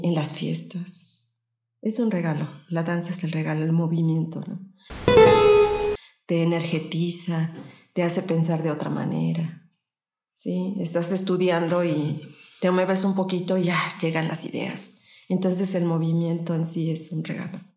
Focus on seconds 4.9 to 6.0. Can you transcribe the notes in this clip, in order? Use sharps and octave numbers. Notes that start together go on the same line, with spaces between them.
B4
A4
G#4